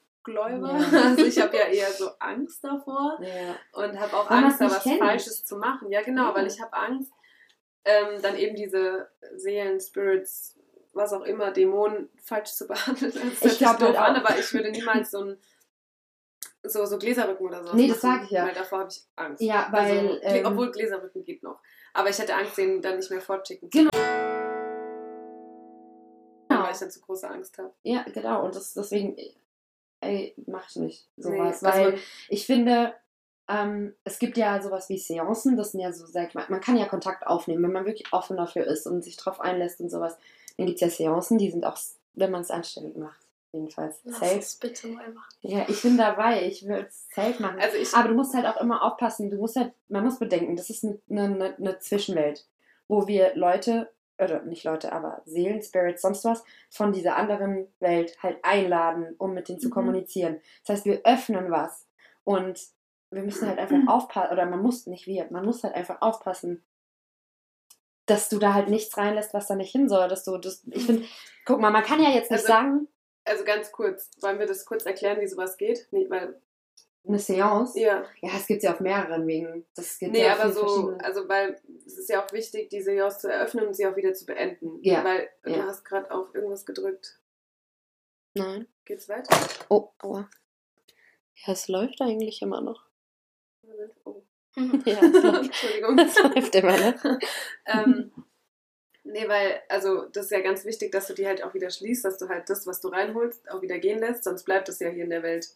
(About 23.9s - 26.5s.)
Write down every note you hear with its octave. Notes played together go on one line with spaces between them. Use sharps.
A3 B3 E4 A4 B4 C#5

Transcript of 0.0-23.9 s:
Gläuber. Ja. Also ich habe ja eher so Angst davor Ja. und habe auch Weil Angst, da was kennt. Falsches zu machen. Ja, genau, Ja. weil ich habe Angst, ähm, dann eben diese Seelen, Spirits, was auch immer, Dämonen falsch zu behandeln. Das hört sich glaub doof halt an, aber ich würde niemals so ein so, so Gläserrücken oder so. Nee, das sag ich ja. Weil davor habe ich Angst. Ja, weil, Also, ähm, obwohl Gläserrücken geht noch. Aber ich hätte Angst, den dann nicht mehr fortschicken zu Genau.